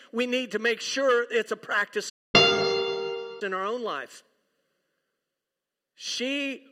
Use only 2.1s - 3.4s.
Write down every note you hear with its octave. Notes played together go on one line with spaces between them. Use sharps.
G4 A#4 F5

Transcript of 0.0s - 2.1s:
we need to make sure it's a practice